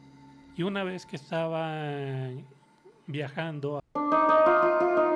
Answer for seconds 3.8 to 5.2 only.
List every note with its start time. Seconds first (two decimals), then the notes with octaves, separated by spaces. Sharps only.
3.95 D4
4.12 D#4
4.29 D#4
4.46 F4
4.62 F4
4.80 F4
4.97 D#4